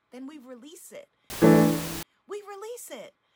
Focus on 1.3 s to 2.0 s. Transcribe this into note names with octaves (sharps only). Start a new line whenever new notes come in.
E3 A3 D4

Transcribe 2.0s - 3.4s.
We release it.